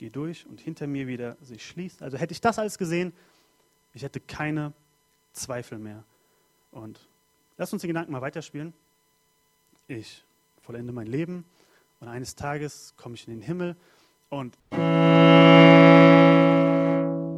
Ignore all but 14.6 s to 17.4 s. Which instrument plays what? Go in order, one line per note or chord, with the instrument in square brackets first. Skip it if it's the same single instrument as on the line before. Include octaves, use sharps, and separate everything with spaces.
[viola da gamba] E3 C#4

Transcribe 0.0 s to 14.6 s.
gehe durch und hinter mir wieder sich schließt. Also hätte ich das alles gesehen, ich hätte keine Zweifel mehr. Und lass uns den Gedanken mal weiterspielen. Ich vollende mein Leben und eines Tages komme ich in den Himmel und